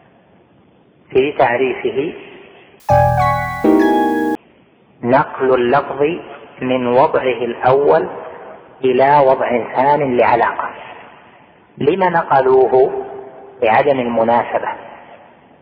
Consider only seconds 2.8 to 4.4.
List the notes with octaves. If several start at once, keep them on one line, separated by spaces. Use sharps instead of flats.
G1 E2 B2 D5 G5 G#5
F#5 C#6 B6
A3 B3 D#4 E4 G4 A#4
G#5 G#6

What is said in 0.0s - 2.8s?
في تعريفه